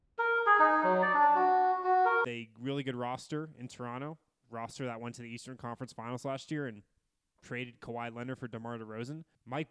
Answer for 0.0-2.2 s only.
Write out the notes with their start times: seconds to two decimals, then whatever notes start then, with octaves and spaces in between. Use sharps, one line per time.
0.19 A#4
0.46 G#4
0.59 D#4
0.84 F#3
1.02 D5
1.14 D4
1.35 F#4
1.84 F#4
2.05 A#4